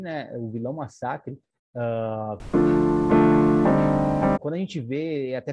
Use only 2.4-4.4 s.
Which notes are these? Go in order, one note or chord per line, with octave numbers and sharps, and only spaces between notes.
D3 F3 A3 D4 F4
D3 F3 A3 D4 F4
D3 G3 C4 D#4
G3 C4 D#4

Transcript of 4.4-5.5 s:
quando a gente vê, até